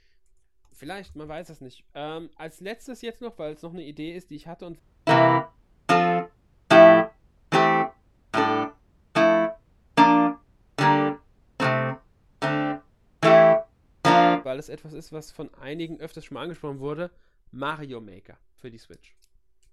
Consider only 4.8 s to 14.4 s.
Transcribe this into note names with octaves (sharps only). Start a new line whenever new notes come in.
C3 E3 A#3 E4
F3 C4 F4 A4
A2 F3 A3 E4 G4
E3 A3 C4 G4
A2 G3 D4 A4
F3 A3 E4
F3 A#3 D4
D3 G3 A#3
C3 F3 A3 C4
D3 A3 C4
E3 A3 E4 G4
F3 A#3 D4 F4